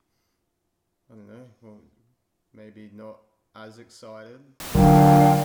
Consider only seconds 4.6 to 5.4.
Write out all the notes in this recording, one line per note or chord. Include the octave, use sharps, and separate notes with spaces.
A#2 D3 F#3 D4 D#4 F5 G5